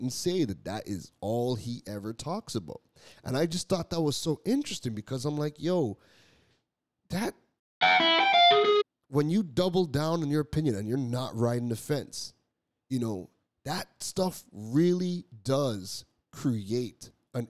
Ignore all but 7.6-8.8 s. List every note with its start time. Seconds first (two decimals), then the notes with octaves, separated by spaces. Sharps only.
7.82 F#5 G#5
8.00 E4
8.20 G5
8.34 F5
8.51 G#4
8.65 G#4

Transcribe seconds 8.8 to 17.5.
when you double down on your opinion and you're not riding the fence, you know, that stuff really does create an